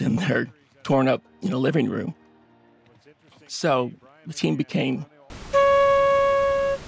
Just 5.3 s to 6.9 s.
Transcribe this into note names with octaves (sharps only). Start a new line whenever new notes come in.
C#5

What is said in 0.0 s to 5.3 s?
in their torn up, you know, living room. So the team became